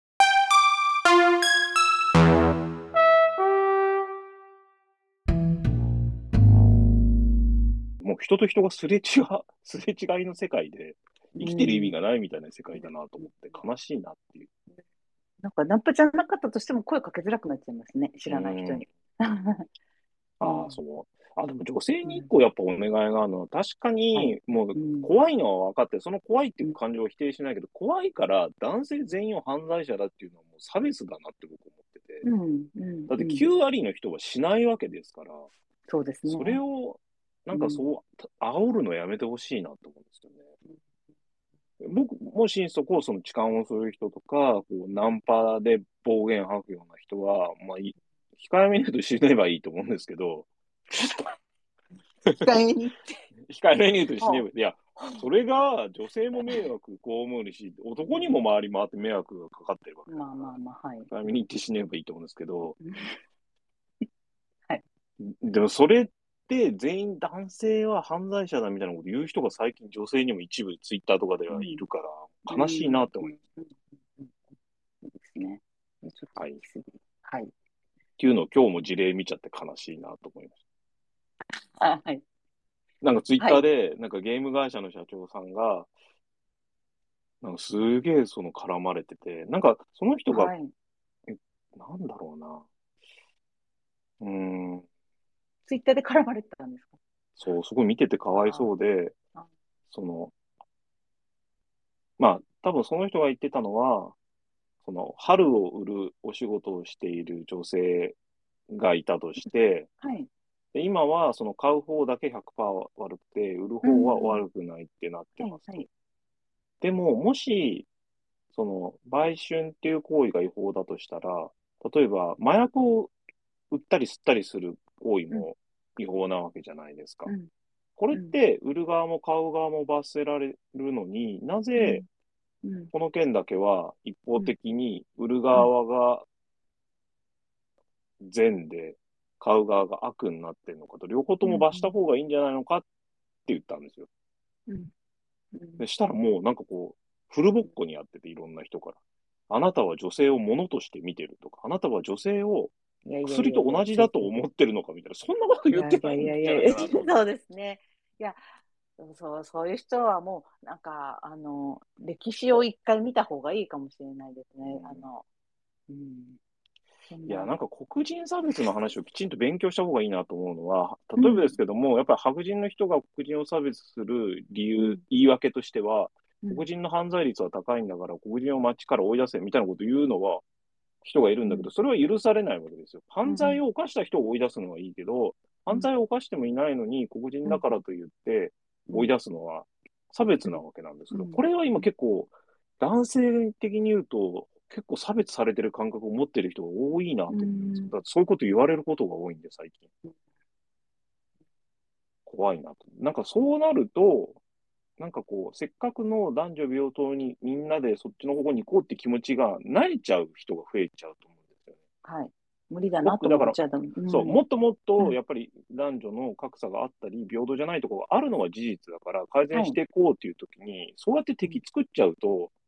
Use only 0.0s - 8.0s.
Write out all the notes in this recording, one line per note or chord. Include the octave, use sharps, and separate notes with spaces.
G5
D6
F4
G#6
E6
E2
E5
G4
E3
A#1
G#1 A#3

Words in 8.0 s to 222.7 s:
もう人と人がすれ違、すれ違いの世界で、生きてる意味がないみたいな世界だなと思って、悲しいなっていう。なんか、ナンパじゃなかったとしても声かけづらくなっちゃいますね。知らない人に。ああ、そう。あ、でも女性に一個やっぱお願いがあるのは、確かに、もう怖いのは分かって、その怖いっていう感情を否定しないけど、怖いから男性全員を犯罪者だっていうのはもう差別だなって僕思ってて。うんだって9割の人はしないわけですから、そうですね。それを、なんかそう、煽るのやめてほしいなと思うんですよね。僕、もしそこをその痴漢をする人とか、こうナンパで暴言吐くような人は、まあ、控えめに言うと死ねばいいと思うんですけど、控えめに控えめに言うと死ねば、いや、それが女性も迷惑被るし、男にも周り回って迷惑がかかってるわけまあまあまあ、はい。控えめに言って死ねばいいと思うんですけど、はい。でもそれって全員男性は犯罪者だみたいなこと言う人が最近女性にも一部ツイッターとかではいるから、悲しいなって思います。そうですね。はい。はい。っていうのを今日も事例見ちゃって悲しいなと思いました。あ、はい。なん。かツイッターで、なん。かゲーム会社の社長さん。が、なん。かすげえその絡まれてて、なん。かその人が、はい、え、なん。だろうな。うん。ツイッターで絡まれてたんですか？そう、すごい見ててかわいそうで、その、まあ、多分その人が言ってたのは、その、春を売るお仕事をしている女性がいたとして、はい。で今はその買う方だけ100%悪くて、売る方は悪くないってなってます。はいはい、でも、もし、その、売春っていう行為が違法だとしたら、例えば、麻薬を売ったり吸ったりする行為も違法なわけじゃないですか。うんこれって売る側も買う側も罰せられるのになぜうん。この件だけは一方的に売る側が善で買う側が悪になってるのかと、両方とも罰した方がいいんじゃないのかって言ったんですよ。うん。うんで、したらもうなんかこう、フルボッコにやってていろんな人から。あなたは女性を物として見てるとか、あなたは女性を薬と同じだと思ってるのかみたいな、そんなこと言ってないんじゃない。そうですね。いや、そう、そういう人はもう、なんか、あの、歴史を一回見た方がいいかもしれないですね。うんあの、うん。いや、なんか黒人差別の話をきちんと勉強した方がいいなと思うのは、例えばですけども、やっぱり白人の人が黒人を差別する理由、言い訳としては、うん黒人の犯罪率は高いんだから、黒人を街から追い出せみたいなことを言うのは、人がいるんだけど、それは許されないわけですよ。犯罪を犯した人を追い出すのはいいけど、犯罪を犯してもいないのに、黒人だからと言って追い出すのは差別なわけなんですけど、うんこれは今結構、男性的に言うと、結構差別されてる感覚を持ってる人が多いなと思うんですだそういうこと言われることが多いんで、最近。怖いなと。なんかそうなると、なんかこう、せっかくの男女平等にみんなでそっちの方向に行こうって気持ちが慣れちゃう人が増えちゃうと思うんですよね。はい。無理だなと思っちゃうと。んそう、もっともっうんとやっぱり男女の格差があったり、平等じゃないところがあるのは事実だから、改善していこうっていう時に、そうやって敵作っちゃうと、